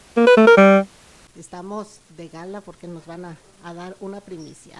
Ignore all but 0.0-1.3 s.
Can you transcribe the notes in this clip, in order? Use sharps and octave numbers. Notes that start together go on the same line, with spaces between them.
A#3
B4
A3
A#4
G3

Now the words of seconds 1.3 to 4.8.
estamos de gala porque nos van a, a dar una primicia.